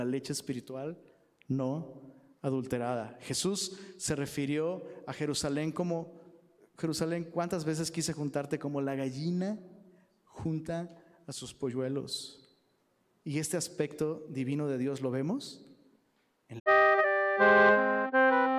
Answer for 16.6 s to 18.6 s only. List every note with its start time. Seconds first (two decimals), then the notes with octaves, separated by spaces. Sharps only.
16.67 G4 D#5
16.98 D#5
17.03 G4 D5
17.39 G#3 C5
17.77 C4
18.13 C4 C5
18.31 B4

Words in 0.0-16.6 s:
la leche espiritual no adulterada. Jesús se refirió a Jerusalén como, Jerusalén, ¿cuántas veces quise juntarte como la gallina junta a sus polluelos? Y este aspecto divino de Dios lo vemos en